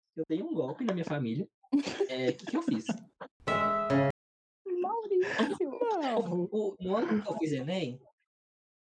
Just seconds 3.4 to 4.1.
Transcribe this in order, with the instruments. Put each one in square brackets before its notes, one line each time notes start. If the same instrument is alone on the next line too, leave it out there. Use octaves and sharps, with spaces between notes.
[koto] G#3 E5
C#3